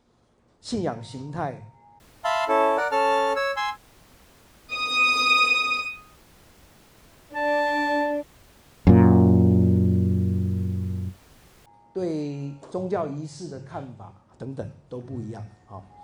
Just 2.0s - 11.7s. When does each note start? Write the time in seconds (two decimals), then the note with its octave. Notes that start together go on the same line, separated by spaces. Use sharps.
2.24 E5 F5 A5 B5 C6
2.48 C#4 E4 A4
2.77 A#4 D5 F#5
2.92 C#4 A4 A5 F6
3.36 C#5 E6
3.57 G#5 C6 E6
4.74 D#6
7.35 D4 A5
8.87 F#2 A#2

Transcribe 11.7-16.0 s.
对宗教仪式的看法等等都不一样，啊，